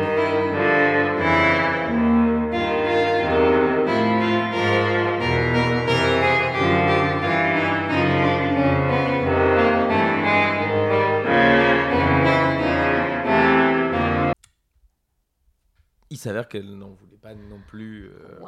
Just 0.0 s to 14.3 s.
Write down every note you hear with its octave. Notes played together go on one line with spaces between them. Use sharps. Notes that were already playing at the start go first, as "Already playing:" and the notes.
Already playing: G2 D#3
E4
G2 D3 F3
F2 C#3 E3 E4
D#2 D#3
G2 D#3 F4
F4
E2 C3 D#3
A2 F3 E4
F4
G#2 F3 A#4
E2 B2 A#4
A#4
F2 C3 E3 A#4
G#4
F#2 D3 F3 G4
G4
G2 E3 F4
D#4
F#2 C#3 F3 D#4
D4
F2 C#3 F3 C#4
B3
F2 C3 D#3
A#3
G2 E3 A3
G#3
G#2 D#3
G3
D#2 C#3 F3
A#3
F2 C#3 E3 B3
E4
E2 C#3 F3 D#4
E2 C3 E3 A3
F2 D3 F3 A#3